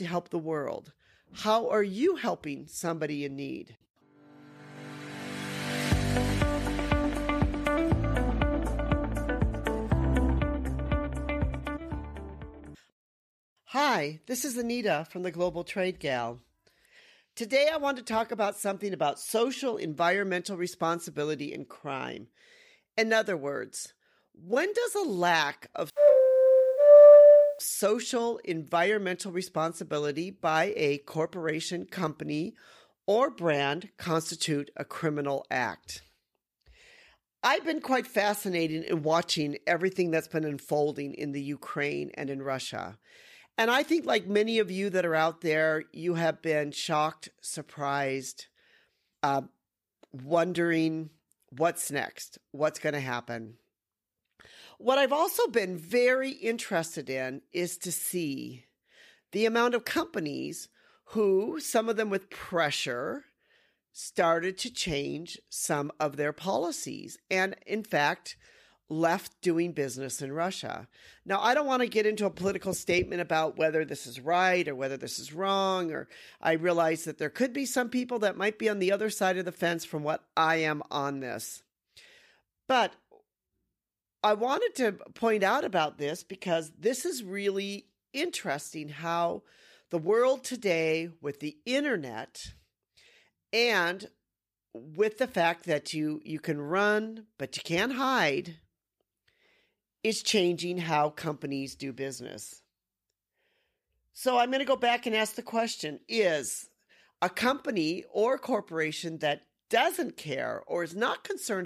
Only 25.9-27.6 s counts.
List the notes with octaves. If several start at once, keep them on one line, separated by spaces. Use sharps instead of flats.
D5
C5
D5